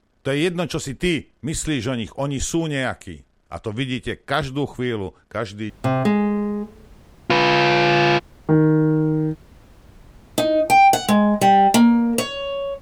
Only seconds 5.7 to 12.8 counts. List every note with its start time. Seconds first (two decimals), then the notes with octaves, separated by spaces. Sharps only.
5.84 C3
6.05 G#3
7.30 F4 B4
8.49 D#3
10.38 D#4
10.70 G5
10.93 F#5
11.08 G#3
11.41 G3
11.74 A#3
12.18 C#5